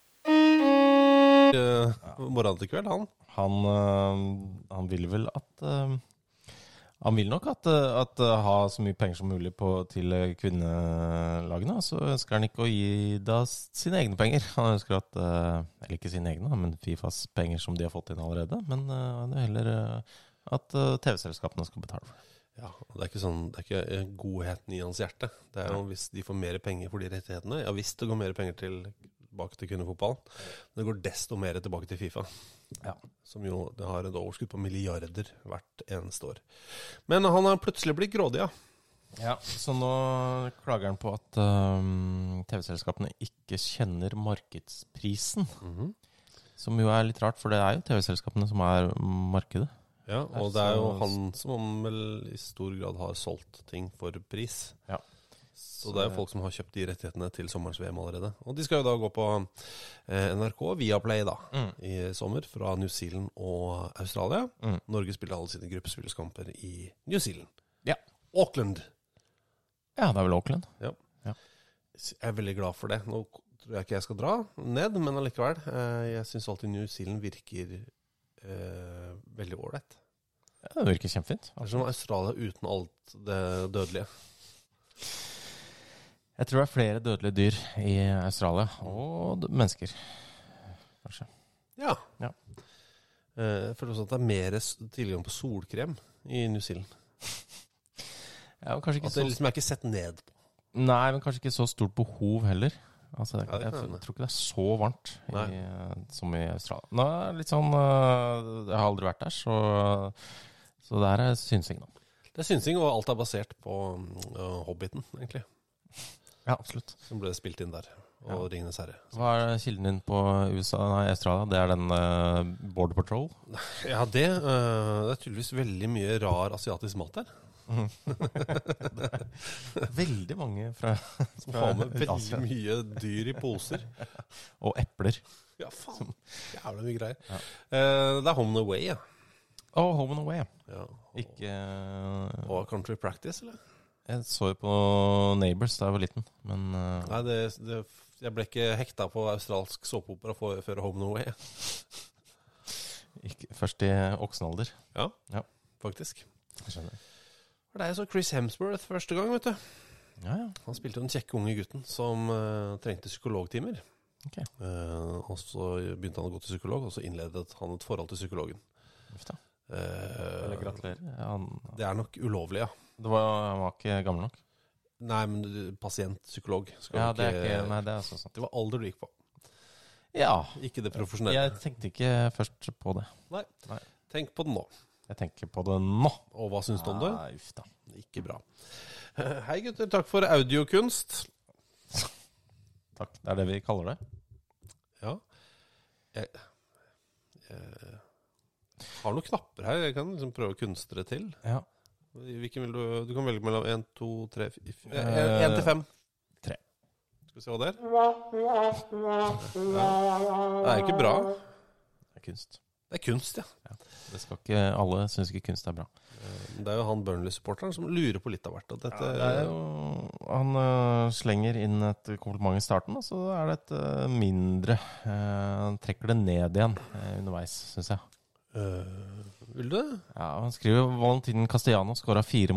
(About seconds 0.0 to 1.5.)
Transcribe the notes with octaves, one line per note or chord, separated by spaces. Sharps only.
D#4
C#4